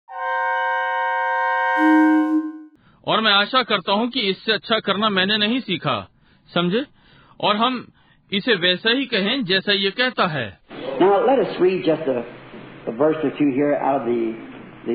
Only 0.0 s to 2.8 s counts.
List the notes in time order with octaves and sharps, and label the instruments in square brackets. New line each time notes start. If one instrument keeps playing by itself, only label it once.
[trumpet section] C5 F#5 A#5
[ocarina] D#4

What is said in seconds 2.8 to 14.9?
और मैं आशा करता हूँ कि इससे अच्छा करना मैंने नहीं सीखा। समझे? और हम इसे वैसा ही कहें जैसा ये कहता है।